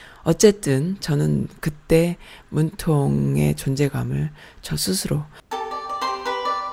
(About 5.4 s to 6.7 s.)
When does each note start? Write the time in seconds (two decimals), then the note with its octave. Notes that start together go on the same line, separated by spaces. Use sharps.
5.51 G4 A4 A5
5.71 D5
5.89 D5
6.01 C5 C6
6.07 G4
6.25 G4 B4 B5
6.45 D5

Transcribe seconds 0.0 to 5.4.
어쨌든 저는 그때 문통의 존재감을 저 스스로